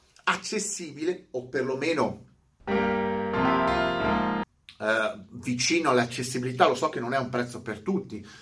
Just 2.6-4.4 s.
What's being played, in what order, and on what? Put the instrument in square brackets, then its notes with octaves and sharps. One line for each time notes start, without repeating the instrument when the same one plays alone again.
[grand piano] G2 G3 A#3 G4 A#4
C3 F3 A#3 F4
E4 G4
F4
G#2 F3 A#3